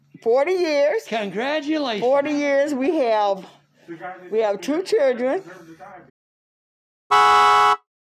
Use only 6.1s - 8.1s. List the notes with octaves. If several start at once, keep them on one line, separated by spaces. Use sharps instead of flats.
G#4 F#5 B5 C#6 E6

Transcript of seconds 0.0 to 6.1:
40 years. Congratulations. 40 years. We have we have two children.